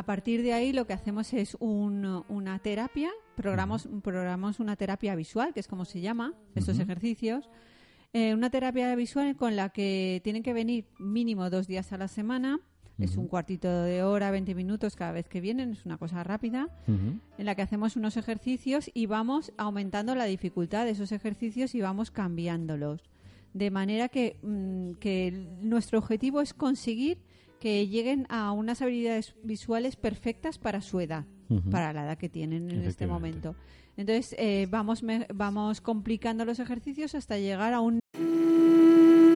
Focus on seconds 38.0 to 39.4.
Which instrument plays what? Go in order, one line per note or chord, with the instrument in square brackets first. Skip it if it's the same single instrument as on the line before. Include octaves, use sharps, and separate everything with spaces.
[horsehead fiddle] E4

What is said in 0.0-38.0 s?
partir de ahí lo que hacemos es un- una terapia, programamos, programamos una terapia visual, que es como se llama, estos ejercicios. Eh, una terapia visual con la que tienen que venir mínimo dos días a la semana. Es un cuartito de hora, 20 minutos cada vez que vienen, es una cosa rápida en la que hacemos unos ejercicios y vamos aumentando la dificultad de esos ejercicios y vamos cambiándolos. De manera que, mm, que nuestro objetivo es conseguir que lleguen a unas habilidades visuales perfectas para su edad, para la edad que tienen en este momento. Entonces, eh, vamos, me- vamos complicando los ejercicios hasta llegar a un